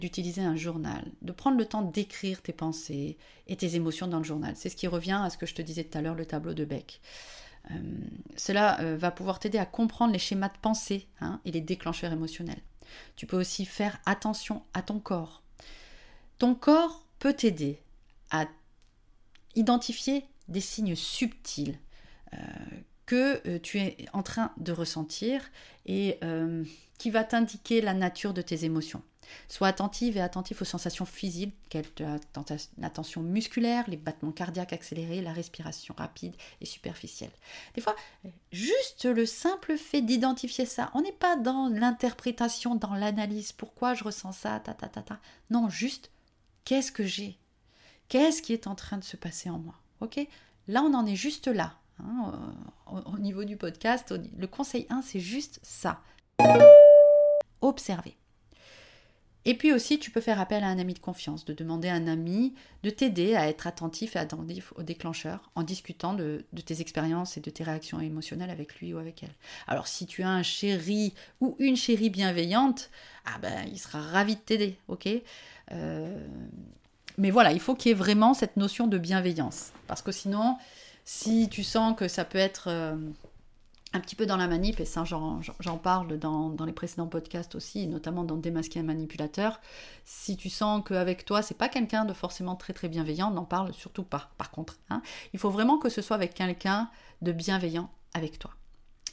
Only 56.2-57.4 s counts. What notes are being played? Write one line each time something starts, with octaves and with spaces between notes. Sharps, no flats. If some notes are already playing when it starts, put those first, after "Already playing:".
G#5
D#5
G#5
A#4
D5